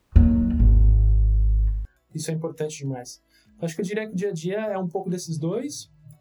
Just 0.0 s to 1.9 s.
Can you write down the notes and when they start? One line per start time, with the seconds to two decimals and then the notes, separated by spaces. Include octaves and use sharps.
0.16 D#2 F#3
0.59 G#1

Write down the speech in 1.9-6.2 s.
Isso é importante demais. Acho que eu diria que o dia a dia é um pouco desses dois